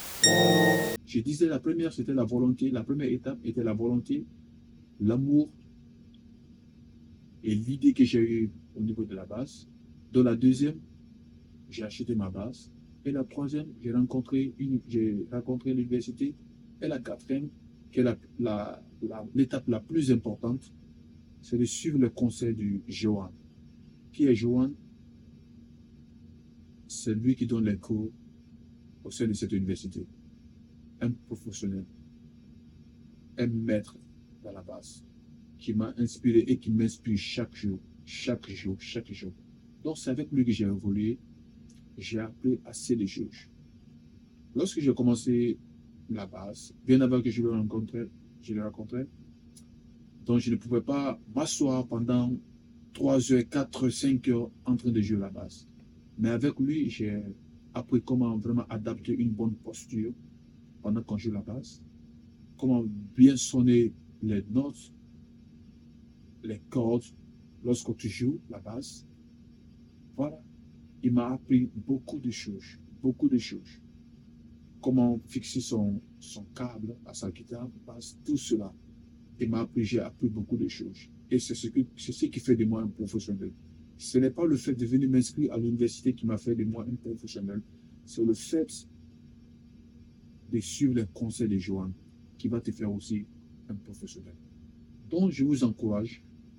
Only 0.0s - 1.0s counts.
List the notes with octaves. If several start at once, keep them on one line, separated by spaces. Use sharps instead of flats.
A2 D#3 F3 A#6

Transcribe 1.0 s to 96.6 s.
je disais, la première, c'était la volonté. La première étape était la volonté, l'amour et l'idée que j'ai eue au niveau de la base. Dans la deuxième, j'ai acheté ma base. Et la troisième, j'ai rencontré une, rencontré l'université. Et la quatrième, qui est l'étape la, la plus importante, c'est de suivre le conseil du Johan. Qui est Johan? C'est lui qui donne les cours au sein de cette université. Un professionnel, un maître dans la base, qui m'a inspiré et qui m'inspire chaque jour, chaque jour, chaque jour. Donc c'est avec lui que j'ai évolué, j'ai appris assez de choses. Lorsque j'ai commencé la base, bien avant que je le rencontre, je le rencontrais, donc je ne pouvais pas m'asseoir pendant 3 heures, 4 5 heures en train de jouer la basse. Mais avec lui, j'ai appris comment vraiment adapter une bonne posture pendant qu'on joue la basse. Comment bien sonner les notes, les cordes lorsque tu joues la basse. Voilà. Il m'a appris beaucoup de choses. Beaucoup de choses. Comment fixer son, câble à sa guitare, tout cela il m'a appris, j'ai appris beaucoup de choses. Et c'est ce, ce qui fait de moi un professionnel. Ce n'est pas le fait de venir m'inscrire à l'université qui m'a fait de moi un professionnel. C'est le fait de suivre les conseils de Johan qui va te faire aussi un professionnel. Donc, je vous encourage